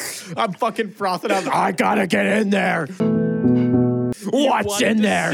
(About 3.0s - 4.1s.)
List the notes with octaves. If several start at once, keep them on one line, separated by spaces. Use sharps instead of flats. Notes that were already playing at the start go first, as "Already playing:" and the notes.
Already playing: B2 E3 A3
E3
B2
B2